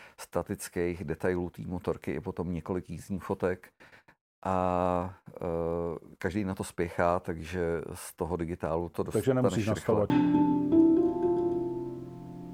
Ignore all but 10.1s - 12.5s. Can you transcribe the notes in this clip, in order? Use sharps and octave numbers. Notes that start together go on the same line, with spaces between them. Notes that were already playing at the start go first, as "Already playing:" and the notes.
Already playing: C3 F3 D4
D4
E4
F4
F4
F4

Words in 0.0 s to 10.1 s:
statických detailů té motorky i potom několik jízdních fotek a e, každý na to spěchá, takže z toho digitálu to dostaneš Takže nemusíš nastavovat